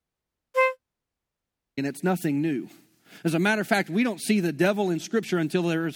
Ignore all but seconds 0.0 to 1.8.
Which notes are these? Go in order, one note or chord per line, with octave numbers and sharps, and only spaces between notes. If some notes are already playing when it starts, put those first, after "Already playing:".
C5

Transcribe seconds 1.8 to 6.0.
and it's nothing new. As a matter of fact, we don't see the devil in Scripture until there is